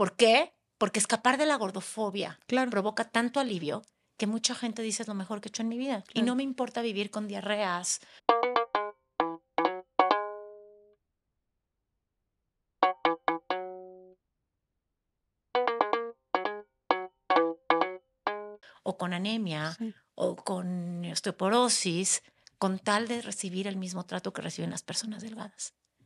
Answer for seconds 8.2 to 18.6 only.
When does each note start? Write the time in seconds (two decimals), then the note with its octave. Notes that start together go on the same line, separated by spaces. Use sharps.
8.29 A#3
8.43 B3
8.56 A#3
8.75 G#3
9.20 E3
9.58 E3
9.65 F#3
9.99 F#3
10.11 G#3
12.83 F#3
13.05 E3
13.28 E3
13.50 F#3
15.55 B3
15.67 A#3
15.81 G#3
15.93 A#3
16.35 F#3
16.45 G#3
16.91 F#3
17.30 F#3
17.36 E3
17.70 E3
17.81 F#3
18.27 G#3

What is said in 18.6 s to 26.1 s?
o con anemia Sí. o con osteoporosis con tal de recibir el mismo trato que reciben las personas delgadas.